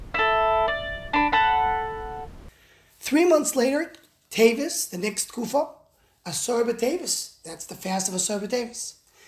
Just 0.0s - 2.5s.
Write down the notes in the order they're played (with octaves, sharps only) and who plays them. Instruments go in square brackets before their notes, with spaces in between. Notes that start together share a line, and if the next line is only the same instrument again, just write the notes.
[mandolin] E4 A4
D5
D4 B5
A4 F#5 B5